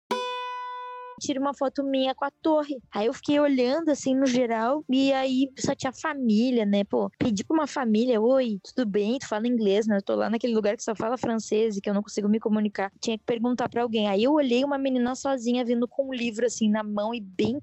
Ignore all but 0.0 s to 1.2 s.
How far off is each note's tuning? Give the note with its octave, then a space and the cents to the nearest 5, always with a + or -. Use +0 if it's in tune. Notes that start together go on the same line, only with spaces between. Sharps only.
B4 +10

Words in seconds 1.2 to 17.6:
tire uma foto minha com a torre. Aí eu fiquei olhando assim no geral e aí só tinha família, né? Pô, pedi pra uma família, oi, tudo bem? Tu fala inglês, né? Eu tô lá naquele lugar que só fala francês e que eu não consigo me comunicar. Tinha que perguntar para alguém. Aí eu olhei uma menina sozinha vindo com um livro assim na mão e bem